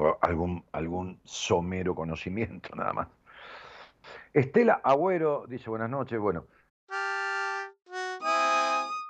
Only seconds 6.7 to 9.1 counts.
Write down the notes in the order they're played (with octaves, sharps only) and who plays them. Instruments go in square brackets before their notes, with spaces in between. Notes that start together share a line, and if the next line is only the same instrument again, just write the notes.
[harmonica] G4 A5 F6
F#4
[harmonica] C4 E4 G#5 [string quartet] D#6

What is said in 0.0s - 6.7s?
algún, algún somero conocimiento nada más. Estela Agüero dice buenas noches, bueno,